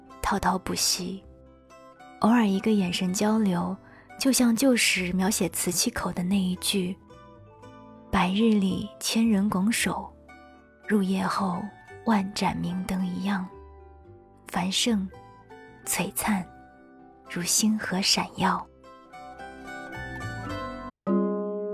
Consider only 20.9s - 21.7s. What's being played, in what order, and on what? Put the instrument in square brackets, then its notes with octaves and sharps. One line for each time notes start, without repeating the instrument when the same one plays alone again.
[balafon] G3 C4 F4 G#4 [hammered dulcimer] G#3